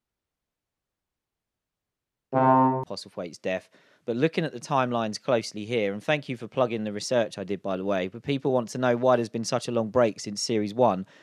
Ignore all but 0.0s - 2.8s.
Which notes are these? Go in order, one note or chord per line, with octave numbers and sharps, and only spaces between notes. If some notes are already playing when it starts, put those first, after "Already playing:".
C3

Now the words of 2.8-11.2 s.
Postlethwaite's death. But looking at the timelines closely here, and thank you for plugging the research I did, by the way, but people want to know why there's been such a long break since Series 1.